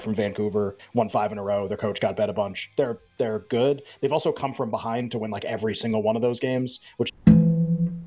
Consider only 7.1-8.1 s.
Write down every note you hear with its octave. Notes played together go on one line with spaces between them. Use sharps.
E3 F3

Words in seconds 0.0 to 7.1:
from Vancouver. Won five in a row. Their coach got bet a bunch. They're they're good. They've also come from behind to win like every single one of those games, which